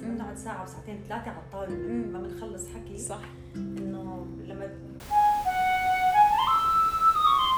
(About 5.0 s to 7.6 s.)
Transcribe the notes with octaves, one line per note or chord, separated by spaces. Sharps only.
G#5
F#5
G#5
A5
C6
E6
D#6
C#6
C6